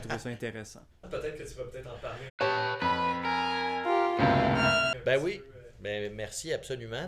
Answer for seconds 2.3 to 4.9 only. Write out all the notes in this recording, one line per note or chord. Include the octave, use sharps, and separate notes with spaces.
G4 B4 C#5 A5
F2 B4 B5
A#4 G#5
F4 G4
G1 C#2 F#2 A2 C3 F5
E5 F6